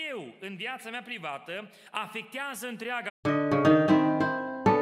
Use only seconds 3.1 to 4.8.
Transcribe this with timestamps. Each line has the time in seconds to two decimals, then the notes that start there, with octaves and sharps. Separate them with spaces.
3.25 D3 D#5
3.51 C#3
3.65 D#3 D#4
3.88 D#3 C4 E4 E5
4.20 E4 C5
4.66 B3 C#4 D4 A4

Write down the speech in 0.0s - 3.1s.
eu în viața mea privată afectează întreaga